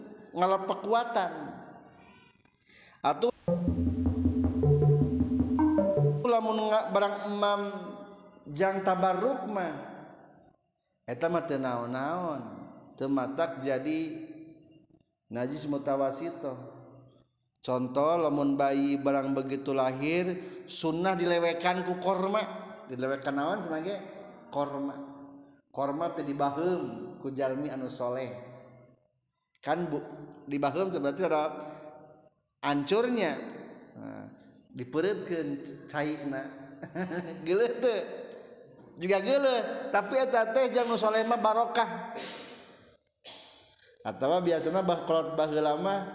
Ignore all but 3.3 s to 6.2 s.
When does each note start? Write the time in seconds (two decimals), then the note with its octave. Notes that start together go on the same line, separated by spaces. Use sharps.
3.48 F3
3.68 F2
3.87 F2
4.06 F2
4.25 F2
4.44 F2
4.63 D3
4.82 D3
5.01 F2
5.20 F2
5.40 F2
5.59 D#4
5.78 G3
5.97 D3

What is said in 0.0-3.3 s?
ngalepek kuatan. Atuh